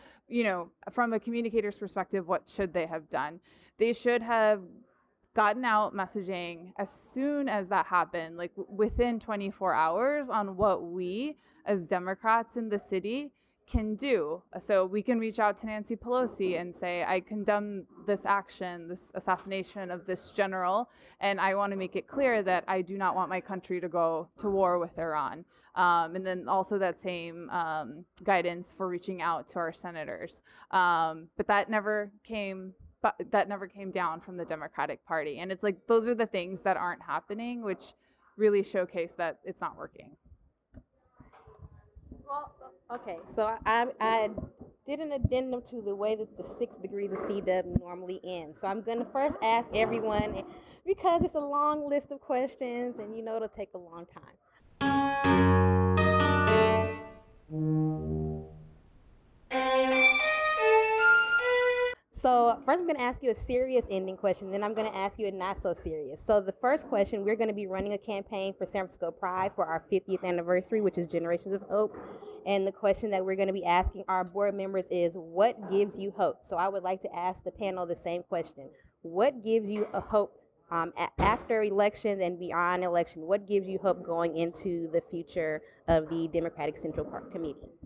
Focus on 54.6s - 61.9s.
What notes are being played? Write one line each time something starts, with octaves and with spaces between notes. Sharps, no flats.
C#4
F#2
D#5
D4
A3
D#3
D#2
C4
D6
D#5
A4
F6
B4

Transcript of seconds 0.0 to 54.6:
you know, from a communicator's perspective, what should they have done? They should have gotten out messaging as soon as that happened, like within 24 hours, on what we as Democrats in the city can do. So we can reach out to Nancy Pelosi and say, I condemn this action, this assassination of this general, and I want to make it clear that I do not want my country to go to war with Iran. Um, and then also that same um, guidance for reaching out to our senators. Um, but that never came but that never came down from the Democratic Party. And it's like those are the things that aren't happening, which really showcase that it's not working. Well, okay, so I, I did an addendum to the way that the six degrees of CW normally end. So I'm going to first ask everyone because it's a long list of questions and you know it'll take a long time.